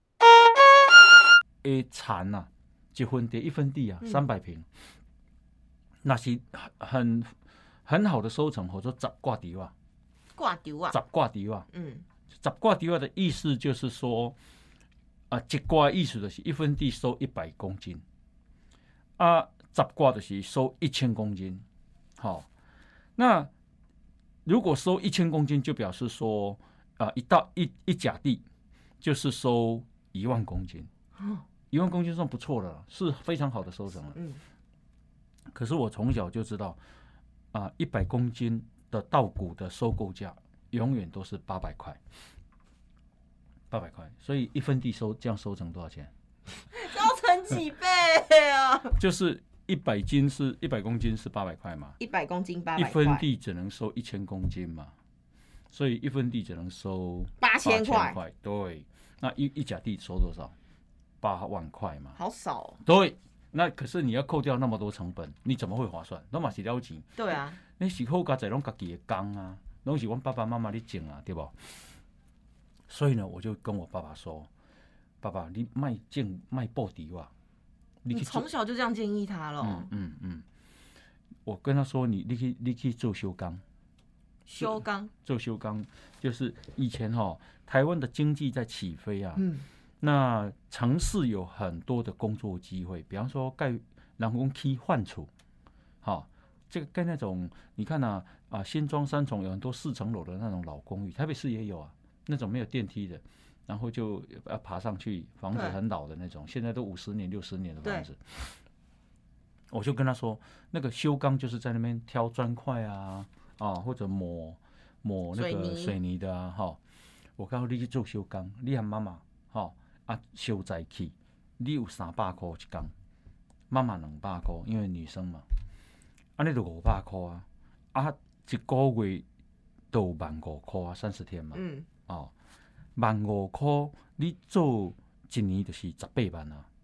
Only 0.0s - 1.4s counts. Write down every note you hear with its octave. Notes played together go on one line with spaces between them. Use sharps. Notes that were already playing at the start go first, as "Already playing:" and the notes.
A#4
C#5
F6